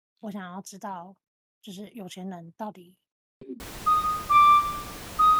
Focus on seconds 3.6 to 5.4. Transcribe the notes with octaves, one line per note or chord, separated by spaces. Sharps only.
D#6
D6
D#6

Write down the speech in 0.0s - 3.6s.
我想要知道，就是有钱人到底